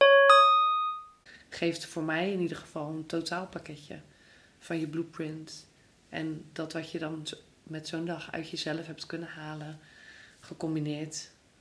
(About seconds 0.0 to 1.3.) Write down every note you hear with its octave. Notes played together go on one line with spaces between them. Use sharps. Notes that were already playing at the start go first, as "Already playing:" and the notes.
C#5
D#6